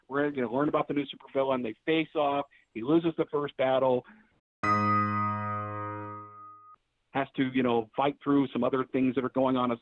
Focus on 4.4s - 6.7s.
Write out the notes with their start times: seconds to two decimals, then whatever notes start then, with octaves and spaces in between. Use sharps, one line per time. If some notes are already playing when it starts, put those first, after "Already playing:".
4.63 G#2 D#6 B6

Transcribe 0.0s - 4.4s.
We're going to learn about the new supervillain. They face off. He loses the first battle,